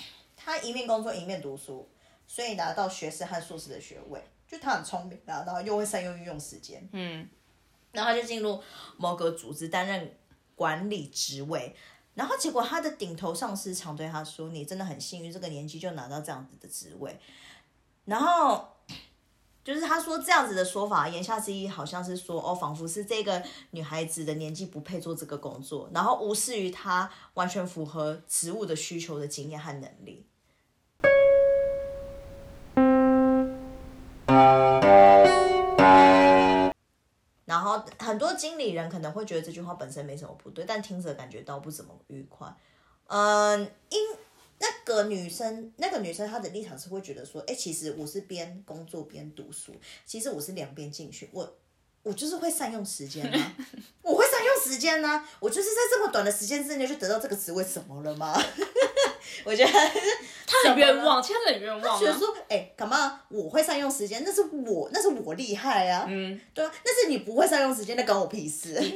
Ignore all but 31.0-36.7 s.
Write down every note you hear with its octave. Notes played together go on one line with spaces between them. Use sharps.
C#5
C4
C3
G2
F#4
F#2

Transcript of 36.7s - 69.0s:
然后很多经理人可能会觉得这句话本身没什么不对，但听着感觉到不怎么愉快。嗯，因那个女生，那个女生她的立场是会觉得说，哎、其实我是边工作边读书，其实我是两边进去，我我就是会善用时间啊，我会善用时间呢、我就是在这么短的时间之内就得到这个职位，怎么了吗？我觉得他很冤枉，其实他很冤枉啊。觉得说，哎、干嘛？我会善用时间，那是我，那是我厉害啊，嗯，对啊，那是你不会善用时间，那关我屁事。